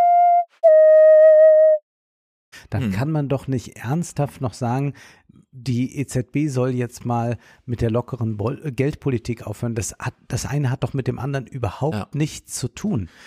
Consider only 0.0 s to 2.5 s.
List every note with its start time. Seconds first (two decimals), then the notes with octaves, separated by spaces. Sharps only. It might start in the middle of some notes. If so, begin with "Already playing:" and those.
Already playing: F5
0.64 E5
0.68 D#5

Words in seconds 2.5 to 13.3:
Dann Hm. kann man doch nicht ernsthaft noch sagen, die EZB soll jetzt mal mit der lockeren äh, Geldpolitik aufhören. Das hat, das eine hat doch mit dem anderen überhaupt nichts zu tun.